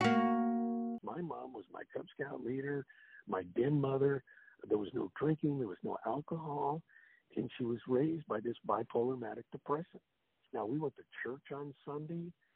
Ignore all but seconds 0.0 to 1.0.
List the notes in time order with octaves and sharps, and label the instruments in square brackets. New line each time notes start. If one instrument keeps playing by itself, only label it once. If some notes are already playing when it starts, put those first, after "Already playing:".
[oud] A#3 F#4